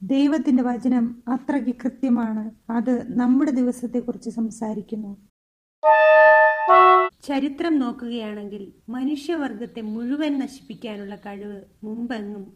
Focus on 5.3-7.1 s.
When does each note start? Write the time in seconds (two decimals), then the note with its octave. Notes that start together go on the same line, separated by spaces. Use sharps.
5.84 D#5 A5
6.69 F#4 E5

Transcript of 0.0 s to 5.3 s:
ദൈവത്തിന്റെ വചനം അത്രയ്ക്ക് കൃത്യമാണ്. അത് നമ്മുടെ ദിവസത്തെക്കുറിച്ച് സംസാരിക്കുന്നു.